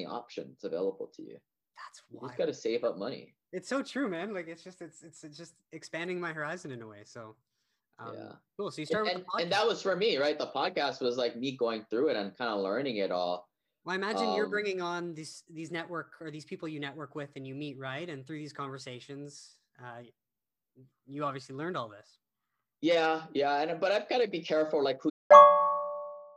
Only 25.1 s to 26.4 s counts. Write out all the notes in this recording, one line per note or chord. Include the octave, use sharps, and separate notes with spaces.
D5 F#5 A5 C#6 D6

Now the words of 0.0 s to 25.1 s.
options available to you. That's why you just got to save up money. It's so true, man. Like it's just it's it's just expanding my horizon in a way. So um, yeah, cool. So you start and, and, and, that was for me, right? The podcast was like me going through it and kind of learning it all. Well, I imagine um, you're bringing on these these network or these people you network with and you meet, right? And through these conversations, uh, you obviously learned all this. Yeah, yeah, and but I've got to be careful, like who